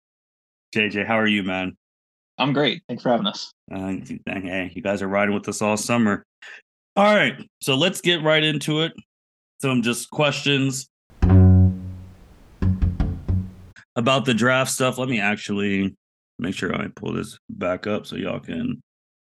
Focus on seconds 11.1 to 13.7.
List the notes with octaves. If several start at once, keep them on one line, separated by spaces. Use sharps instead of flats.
F2
F#2
F#2
F2
F2
F#2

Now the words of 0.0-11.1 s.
JJ, how are you, man? I'm great. Thanks for having us. Uh, hey, you guys are riding with us all summer. All right, so let's get right into it. Some just questions